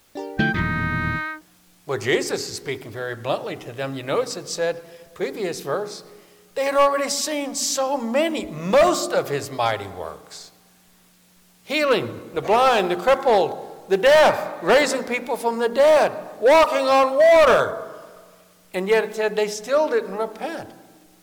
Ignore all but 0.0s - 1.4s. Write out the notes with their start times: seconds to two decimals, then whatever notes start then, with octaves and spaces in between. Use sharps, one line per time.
0.15 D4 G4 A#4
0.39 D3 F3 A3 E4 G5
0.54 D#1 E2 A2 F#3 D#4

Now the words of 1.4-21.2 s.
Well, Jesus is speaking very bluntly to them. You notice it said, previous verse, they had already seen so many, most of his mighty works healing the blind, the crippled, the deaf, raising people from the dead, walking on water. And yet it said they still didn't repent.